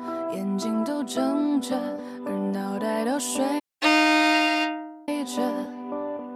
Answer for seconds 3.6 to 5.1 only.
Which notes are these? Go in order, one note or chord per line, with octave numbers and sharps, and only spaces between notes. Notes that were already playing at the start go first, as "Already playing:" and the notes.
D#4 F5